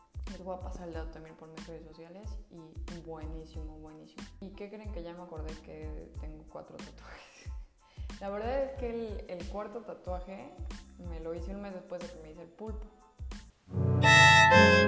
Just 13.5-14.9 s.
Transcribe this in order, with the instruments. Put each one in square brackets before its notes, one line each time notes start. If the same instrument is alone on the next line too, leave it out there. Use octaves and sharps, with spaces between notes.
[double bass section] F#2 B2 D3
[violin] E5 A#6 [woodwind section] A5
[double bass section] F#2 G#3 [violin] C5 G#6